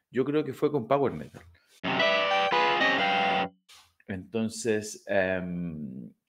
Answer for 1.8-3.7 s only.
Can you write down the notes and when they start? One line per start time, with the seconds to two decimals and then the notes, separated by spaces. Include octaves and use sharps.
1.84 F#2 C3
1.99 B4 D5 E5
2.30 G5
2.52 F4 G#4 B4
2.81 C4 C#4 G4 D#5
2.98 F#2 B4 F5 G5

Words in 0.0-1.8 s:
yo creo que fue con Power Metal.